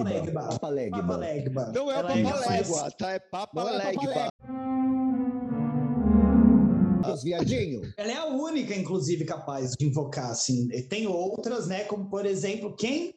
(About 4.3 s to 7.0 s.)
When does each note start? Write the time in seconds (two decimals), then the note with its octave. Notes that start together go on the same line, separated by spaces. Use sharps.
4.44 C4
5.10 B3
5.45 D3 A#3 B3
5.96 D2 E3 G3 G#3 A#3 C4
6.63 C2 G2 F3 F#3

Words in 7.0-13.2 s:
Legos, viadinho. Ela é a única, inclusive, capaz de invocar, assim. Tem outras, né? Como, por exemplo, quem?